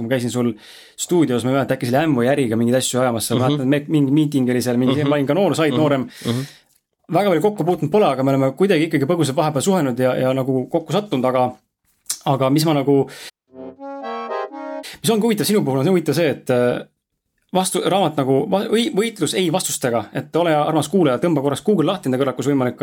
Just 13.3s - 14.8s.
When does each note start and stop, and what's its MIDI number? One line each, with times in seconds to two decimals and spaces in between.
13.50 13.69 42
13.50 13.69 48
13.79 14.00 61
14.03 14.26 58
14.03 14.26 73
14.03 14.26 76
14.03 14.26 79
14.29 14.43 67
14.29 14.43 68
14.29 14.43 70
14.29 14.43 72
14.29 14.43 75
14.29 14.43 76
14.50 14.79 61
14.50 14.79 63